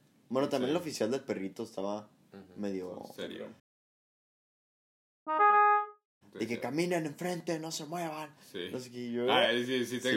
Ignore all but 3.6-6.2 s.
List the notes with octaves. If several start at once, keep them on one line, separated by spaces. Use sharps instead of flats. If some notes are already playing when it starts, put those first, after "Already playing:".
D#4
G#4
G#4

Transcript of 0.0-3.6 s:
Bueno, también Sí. el oficial del perrito estaba medio... ¿En serio?